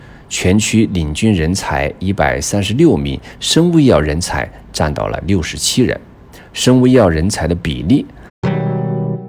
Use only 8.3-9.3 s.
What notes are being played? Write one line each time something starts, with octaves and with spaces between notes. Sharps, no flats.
B2 D#3 F#3 G3